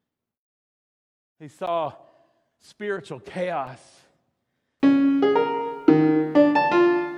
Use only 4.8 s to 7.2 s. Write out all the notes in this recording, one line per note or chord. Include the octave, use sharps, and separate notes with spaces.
C#4
G#4
A#4
D#3
D4
A5
F4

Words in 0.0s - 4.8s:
He saw spiritual chaos